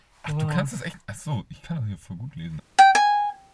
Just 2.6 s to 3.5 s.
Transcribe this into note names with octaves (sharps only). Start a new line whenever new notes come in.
G5
G#5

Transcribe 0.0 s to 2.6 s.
Ach, du kannst es echt. Ach so, ich kann das hier voll gut lesen.